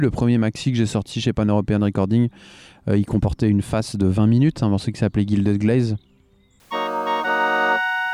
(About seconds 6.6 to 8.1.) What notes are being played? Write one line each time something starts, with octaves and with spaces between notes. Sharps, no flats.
F#3 A#3 D#4 A#5 C#6
A#5 C#6
F#3 A#3 D#4 F#5 A#5